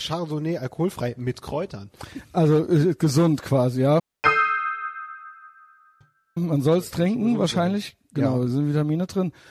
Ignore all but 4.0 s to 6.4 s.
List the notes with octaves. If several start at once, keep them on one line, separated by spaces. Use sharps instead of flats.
D#6 E6 G6 C7 D#7